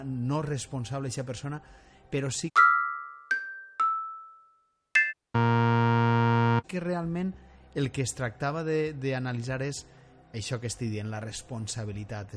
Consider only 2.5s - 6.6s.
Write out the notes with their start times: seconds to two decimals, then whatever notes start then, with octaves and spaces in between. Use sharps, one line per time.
2.56 D6 E6 F6 B6
3.31 G6
3.80 E6
4.95 G6 A6 C7 E7
5.34 A#2